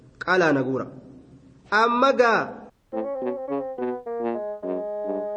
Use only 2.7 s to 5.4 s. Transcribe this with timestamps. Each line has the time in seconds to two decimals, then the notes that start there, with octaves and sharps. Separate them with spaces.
2.92 A2 C4
3.04 C#4
3.15 C4
3.21 B2
3.26 C#4
3.36 C4
3.48 C#3 C#4
3.59 C4
3.78 B2 B3
4.06 A#3
4.21 A#2
4.34 G#3
4.63 F#2 G#3
5.05 G2